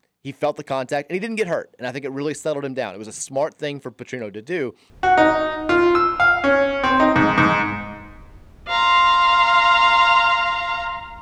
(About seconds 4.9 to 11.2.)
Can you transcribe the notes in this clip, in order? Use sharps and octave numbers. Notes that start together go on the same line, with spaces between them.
F#4
D#4
F4
E6
F5
C#4
C4
D#4
G#2
G#2
F5 A#5 C6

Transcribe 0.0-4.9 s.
he felt the contact, and he didn't get hurt. And I think it really settled him down. It was a smart thing for Petrino to do.